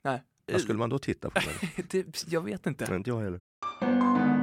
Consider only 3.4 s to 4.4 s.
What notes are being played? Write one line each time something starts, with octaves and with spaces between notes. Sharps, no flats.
D6
G2 B3 C5
C6
G#2 D3 D#3 B3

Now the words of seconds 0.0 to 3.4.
Nej. Vad skulle man då titta på? det, jag vet inte. Men inte jag heller.